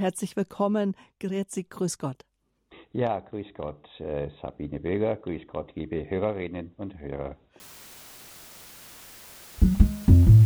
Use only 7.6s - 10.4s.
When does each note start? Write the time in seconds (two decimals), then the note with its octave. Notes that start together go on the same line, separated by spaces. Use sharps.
9.62 F#3
9.80 G#3
10.08 F2
10.26 A2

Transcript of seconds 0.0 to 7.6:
Herzlich willkommen. Grüezi, grüß Gott. Ja, grüß Gott, äh, Sabine Böger, grüß Gott, liebe Hörerinnen und Hörer.